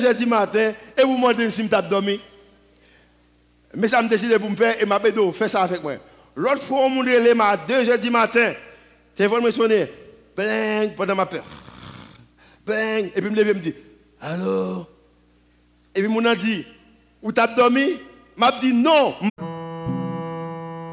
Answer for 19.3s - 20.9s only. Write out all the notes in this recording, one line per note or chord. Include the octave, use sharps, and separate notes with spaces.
E3
C3 F#3 C4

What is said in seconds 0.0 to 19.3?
heures du matin et vous demandez si m'a dormi. Mais ça me décide pour me faire et m'a dit fais ça avec moi. L'autre fois on m'a dit à 2 heures du matin, téléphone me sonner, bang pendant ma peur. Et puis me lever me dit "Allô?" Et puis mon a dit "Ou t'as dormi?" m'a dit non, je